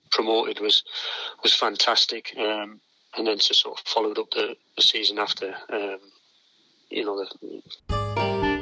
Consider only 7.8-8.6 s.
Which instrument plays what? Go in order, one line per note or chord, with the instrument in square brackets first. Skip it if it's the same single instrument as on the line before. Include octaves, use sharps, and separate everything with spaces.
[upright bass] G#2 [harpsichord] G#4 D5
[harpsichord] C3 G3 [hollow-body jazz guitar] G4 A#4
[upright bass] C2 [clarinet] D4